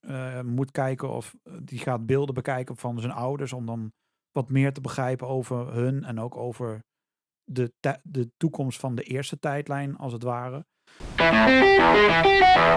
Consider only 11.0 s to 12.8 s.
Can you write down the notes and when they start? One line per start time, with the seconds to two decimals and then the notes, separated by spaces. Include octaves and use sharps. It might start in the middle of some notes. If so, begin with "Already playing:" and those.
11.20 E3
11.33 A2
11.47 C4
11.62 G4
11.79 E2
11.93 G#3
12.09 E3
12.25 G4
12.42 F#4
12.56 E2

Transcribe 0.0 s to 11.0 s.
moet kijken of die gaat beelden bekijken van zijn ouders. Om dan wat meer te begrijpen over hun en ook over de, de toekomst van de eerste tijdlijn, als het ware.